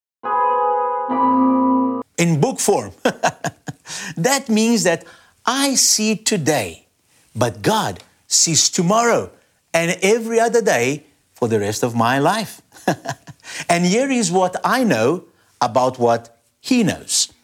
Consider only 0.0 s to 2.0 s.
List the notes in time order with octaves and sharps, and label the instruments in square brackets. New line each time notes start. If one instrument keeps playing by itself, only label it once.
[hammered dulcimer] G#4 B4 C5
[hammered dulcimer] A#2 B5 D6 [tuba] C4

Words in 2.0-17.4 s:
in book form. that means that I see today, but God sees tomorrow and every other day for the rest of my life. and here is what I know about what He knows.